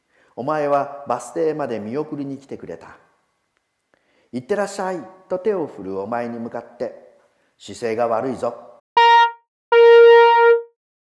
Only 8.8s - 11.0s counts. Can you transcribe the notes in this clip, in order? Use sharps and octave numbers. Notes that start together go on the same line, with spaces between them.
A#4
A#4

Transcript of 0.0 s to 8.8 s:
お前はバス停まで見送りに来てくれた。行ってらっしゃいと手を振るお前に向かって姿勢が悪いぞ